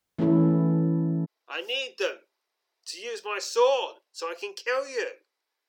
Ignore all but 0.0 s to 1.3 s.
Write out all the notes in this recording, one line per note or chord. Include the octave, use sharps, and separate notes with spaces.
E3 A3 C#4 E4 A4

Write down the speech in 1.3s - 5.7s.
I need them to use my sword so I can kill you.